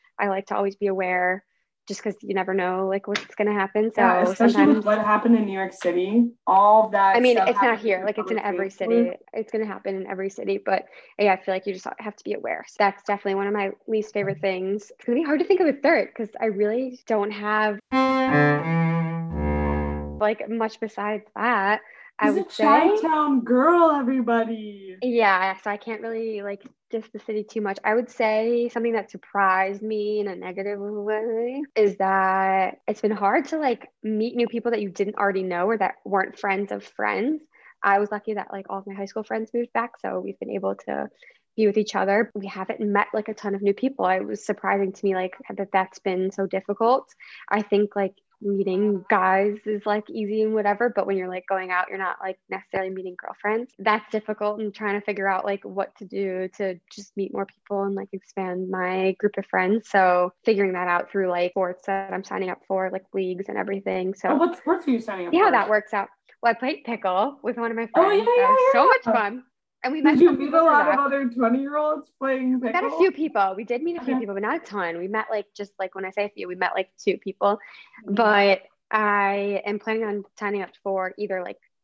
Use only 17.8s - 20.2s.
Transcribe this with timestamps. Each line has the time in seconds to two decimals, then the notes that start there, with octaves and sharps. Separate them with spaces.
17.93 C4
18.29 D3
18.63 E3
19.33 D2